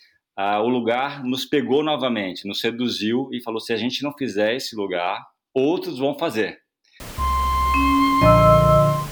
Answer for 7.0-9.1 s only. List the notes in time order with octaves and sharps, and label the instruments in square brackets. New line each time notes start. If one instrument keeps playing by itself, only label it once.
[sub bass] C2 [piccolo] C6
[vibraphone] C#4
[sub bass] B1 [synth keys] A#2 D3 F3 [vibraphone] D#5 E6